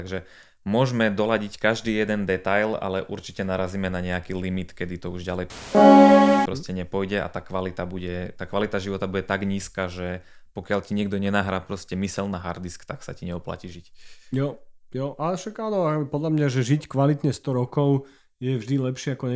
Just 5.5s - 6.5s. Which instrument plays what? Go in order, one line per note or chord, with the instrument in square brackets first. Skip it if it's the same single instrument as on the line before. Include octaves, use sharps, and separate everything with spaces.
[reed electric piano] G#3 F#4 [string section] C#4